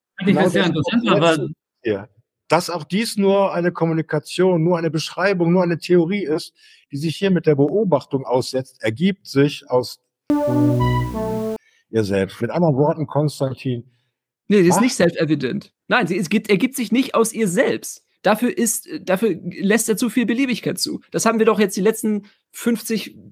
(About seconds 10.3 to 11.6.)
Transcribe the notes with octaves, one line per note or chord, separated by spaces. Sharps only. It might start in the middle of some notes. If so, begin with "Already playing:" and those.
Already playing: D4
B2
B1 B5
A3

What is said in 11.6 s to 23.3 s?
ihr selbst. Mit anderen Worten, Konstantin. Nee, das ist nicht self-evident. Nein, sie, es gibt, ergibt sich nicht aus ihr selbst. Dafür ist, dafür lässt er zu viel Beliebigkeit zu. Das haben wir doch jetzt die letzten 50,